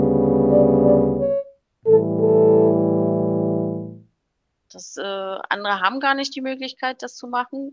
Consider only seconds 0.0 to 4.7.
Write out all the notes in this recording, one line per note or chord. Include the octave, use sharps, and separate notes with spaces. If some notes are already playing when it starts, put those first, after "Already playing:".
Already playing: D2 C#3 G3 B3
D5
D5
C#5
A2 E3 G3 A4
A4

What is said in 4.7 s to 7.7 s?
Das, äh, andere haben gar nicht die Möglichkeit, das zu machen.